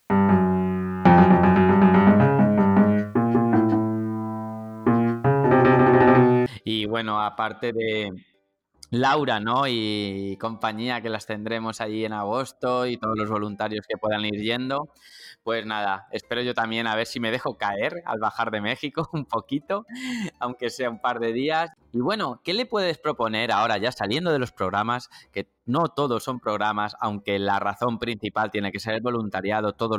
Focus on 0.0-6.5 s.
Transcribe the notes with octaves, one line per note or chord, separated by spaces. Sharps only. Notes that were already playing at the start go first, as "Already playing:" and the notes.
G2
F#2
F2
F#2
F2
F#2
F#2
G2
F#2
G2
G#2
C#3
G#2
G2
G#2
A#2
A#2
A2
A2
A#2
C#3
B2
C3
B2
C3
B2
C3
B2
C3
B2
C3
B2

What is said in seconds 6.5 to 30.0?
y bueno, aparte de, Laura, ¿no? Y compañía que las tendremos allí en agosto y todos los voluntarios que puedan ir yendo. Pues nada, espero yo también a ver si me dejo caer al bajar de México un poquito, aunque sea un par de días. Y bueno, ¿qué le puedes proponer ahora ya saliendo de los programas? Que no todos son programas, aunque la razón principal tiene que ser el voluntariado, todos